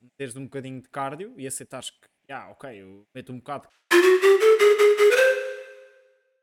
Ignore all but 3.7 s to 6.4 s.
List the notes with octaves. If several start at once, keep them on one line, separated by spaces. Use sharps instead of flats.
F4
F#4
G4
A4
G#4
G#4
G#4
B4
C5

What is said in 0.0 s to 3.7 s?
teres um bocadinho de cardio e aceitares que ah, ok, eu meto um bocado de